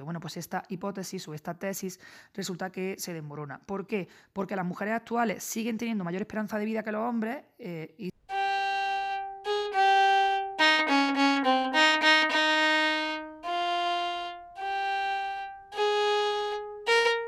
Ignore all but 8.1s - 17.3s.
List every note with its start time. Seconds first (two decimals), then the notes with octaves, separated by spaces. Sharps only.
8.31 G4
9.45 G#4
9.74 G4
10.59 D#4
10.89 C#4
11.16 C#4
11.45 C4
11.74 D#4
12.03 D#4
12.31 D#4
13.45 F4
14.59 G4
15.73 G#4
16.87 A#4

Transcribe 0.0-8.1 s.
Bueno, pues esta hipótesis o esta tesis resulta que se desmorona. ¿Por qué? Porque las mujeres actuales siguen teniendo mayor esperanza de vida que los hombres eh, y